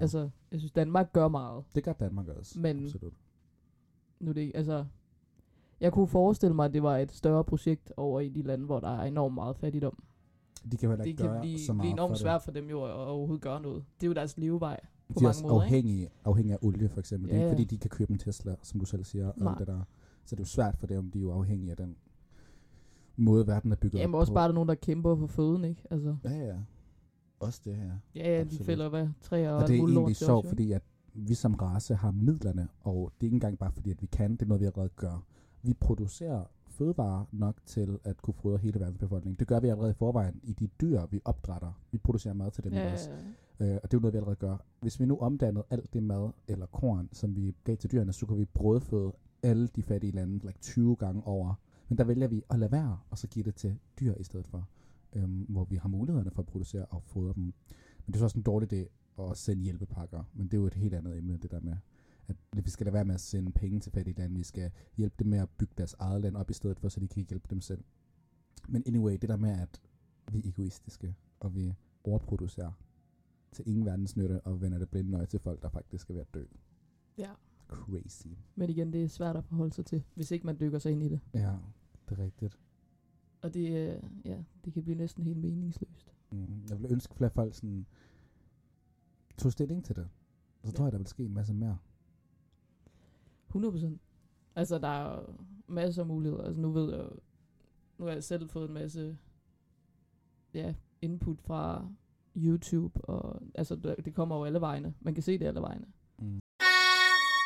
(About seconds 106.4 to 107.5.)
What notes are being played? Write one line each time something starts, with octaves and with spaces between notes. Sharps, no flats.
F#4 C#6 A#6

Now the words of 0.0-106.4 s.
Altså, jeg synes, Danmark gør meget. Det gør Danmark også, Men- absolut. Nu er det ikke, altså... Jeg kunne forestille mig, at det var et større projekt over i de lande, hvor der er enormt meget fattigdom. De kan jo heller Det ikke kan gøre blive, så meget blive enormt for svært for dem jo at overhovedet gøre noget. Det er jo deres levevej på det. De er mange også måder, ikke? afhængige, afhængige af olie, for eksempel. Det er Ja, ikke ja. fordi, de kan købe en Tesla, som du selv siger. Og det der. Så det er jo svært for dem, de er jo afhængige af den måde, verden er bygget Jamen op også på. bare, der er nogen, der kæmper for føden, ikke? Altså, Ja, ja. Også det her. ja, ja, de Absolut. fælder hvad? Træer og, Og det er egentlig sjovt, jo, fordi at vi som race har midlerne, og det er ikke engang bare fordi, at vi kan, det er noget, vi allerede gør. Vi producerer fødevarer nok til at kunne fodre hele verdens befolkning. Det gør vi allerede i forvejen i de dyr, vi opdrætter. Vi producerer mad til dem Ja, også. ja, Øh, og det er jo noget, vi allerede gør. Hvis vi nu omdannede alt det mad eller korn, som vi gav til dyrene, så kunne vi brødføde alle de fattige lande like 20 gange over. Men der vælger vi at lade være, og så give det til dyr i stedet for, øhm, hvor vi har mulighederne for at producere og fodre dem. Men det er så også en dårlig idé at sende hjælpepakker, men det er jo et helt andet emne, det der med, at vi skal lade være med at sende penge til fattige lande. Vi skal hjælpe dem med at bygge deres eget land op i stedet for, så de kan hjælpe dem selv. Men anyway, det der med, at vi er egoistiske, og vi overproducerer til ingen verdens nytte, og vender det blinde øje til folk, der faktisk er ved at dø. ja. Crazy. Men igen, det er svært at forholde sig til, hvis ikke man dykker sig ind i det. Ja, det er rigtigt. Og det, øh, ja, det kan blive næsten helt meningsløst. Mm. Jeg vil ønske, at flere folk sådan, tog stilling til det. Så Ja. tror jeg, der vil ske en masse mere. 100%. Altså, der er masser af muligheder. Altså, nu ved jeg nu har jeg selv fået en masse ja, input fra YouTube, og altså, det kommer jo alle vegne. Man kan se det alle vegne. Mm.